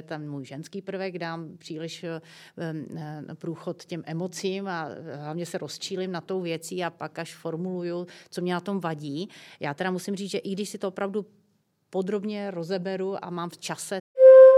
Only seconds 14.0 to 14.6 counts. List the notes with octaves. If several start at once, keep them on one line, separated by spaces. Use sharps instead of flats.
C5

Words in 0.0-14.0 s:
ten můj ženský prvek, dám příliš průchod těm emocím a hlavně se rozčílim na tou věcí a pak až formuluju, co mě na tom vadí. Já teda musím říct, že i když si to opravdu podrobně rozeberu a mám v čase